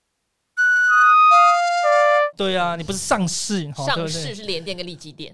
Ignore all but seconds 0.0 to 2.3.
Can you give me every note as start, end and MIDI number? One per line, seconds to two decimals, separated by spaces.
0.58 1.11 90
0.90 1.55 87
1.31 2.18 77
1.85 2.26 74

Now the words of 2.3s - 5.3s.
对啊，你不是上市，上市是联电跟力积电。